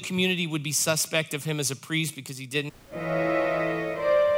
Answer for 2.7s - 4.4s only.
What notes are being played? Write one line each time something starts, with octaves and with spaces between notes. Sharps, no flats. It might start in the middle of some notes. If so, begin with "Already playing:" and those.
E3 F4 A4 C#5 D#5 E5
A#4 C5 D5